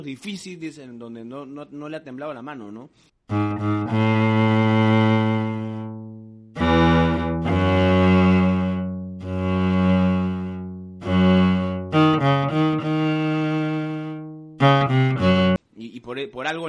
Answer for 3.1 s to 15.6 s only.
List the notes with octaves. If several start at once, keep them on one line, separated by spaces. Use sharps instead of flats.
G#2
G#2
A2
E2 E3
F#2 F#3
F#2 F#3
F#2 F#3
D#3
C#3
D#3
D#3
C#3
C3
F#2 F#3